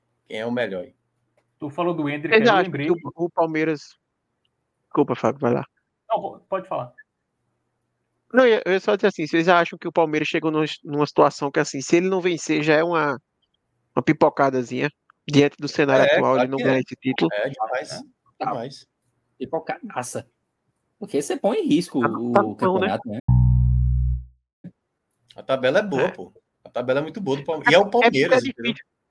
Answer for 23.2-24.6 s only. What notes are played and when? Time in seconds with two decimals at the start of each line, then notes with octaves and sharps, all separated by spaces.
23.28 B1